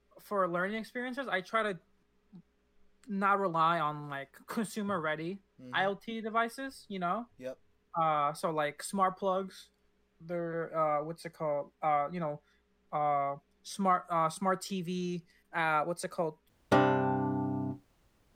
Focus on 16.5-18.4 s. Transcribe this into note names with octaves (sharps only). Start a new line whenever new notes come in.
G2 C3 D4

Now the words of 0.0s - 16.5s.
for learning experiences, I try to not rely on like consumer ready Mhm. IoT devices. You know, Yep. uh, so like smart plugs, they're uh, what's it called? Uh, you know, uh, smart uh, smart TV. Uh, what's it called?